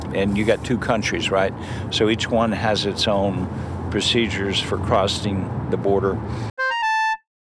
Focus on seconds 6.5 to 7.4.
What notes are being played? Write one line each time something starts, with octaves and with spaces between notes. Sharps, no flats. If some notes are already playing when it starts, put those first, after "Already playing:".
C5
A#5
A5